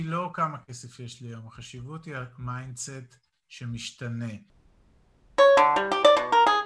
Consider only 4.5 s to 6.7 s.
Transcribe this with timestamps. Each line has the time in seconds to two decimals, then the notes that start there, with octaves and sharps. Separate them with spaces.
5.38 C#5
5.57 D3
5.76 G3
5.92 G4
6.05 D5
6.17 B2
6.32 A#4
6.47 G#4